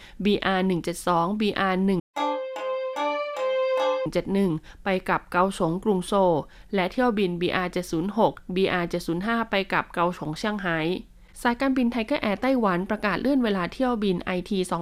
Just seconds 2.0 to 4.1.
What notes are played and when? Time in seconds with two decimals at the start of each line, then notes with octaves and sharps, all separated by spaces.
2.16 D4 G#4 C5
2.56 G#3 C5
2.96 D4 G#4 D5
3.36 G#3 C5
3.77 D4 G#4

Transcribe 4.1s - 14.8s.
171ไปกลับเกาสงกรุงโซล และเที่ยวบิน BR 706 BR 705ไปกลับเกาสงเซี่ยงไฮ้ สายการบิน Tigerair Taiwan ประกาศเลื่อนเวลาเที่ยวบิน IT